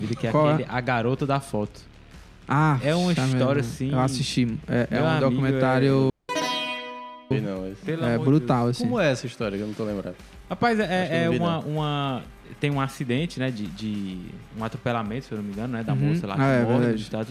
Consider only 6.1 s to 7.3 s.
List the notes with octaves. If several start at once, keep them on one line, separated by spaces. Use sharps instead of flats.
B4
D#4
B3